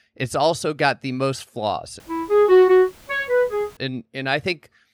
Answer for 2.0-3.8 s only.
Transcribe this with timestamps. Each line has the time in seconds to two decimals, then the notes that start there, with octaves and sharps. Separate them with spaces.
2.09 E4
2.29 G#4
2.49 F#4
2.68 F#4
3.09 C#5
3.29 B4
3.50 G#4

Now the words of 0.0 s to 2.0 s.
It's also got the most flaws.